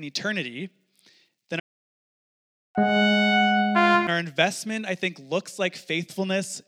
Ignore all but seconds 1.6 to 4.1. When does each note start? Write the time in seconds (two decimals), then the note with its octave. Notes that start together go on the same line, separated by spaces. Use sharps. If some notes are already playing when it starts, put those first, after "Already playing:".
2.78 G#3 F#5
3.76 F4